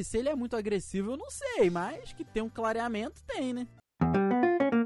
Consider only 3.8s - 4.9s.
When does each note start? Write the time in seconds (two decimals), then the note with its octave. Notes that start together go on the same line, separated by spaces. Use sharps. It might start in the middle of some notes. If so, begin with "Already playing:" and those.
4.01 E2
4.14 G3
4.31 B3
4.43 F4
4.60 C#4
4.72 A#3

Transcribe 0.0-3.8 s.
Se ele é muito agressivo, eu não sei, mas que tem um clareamento, tem, né?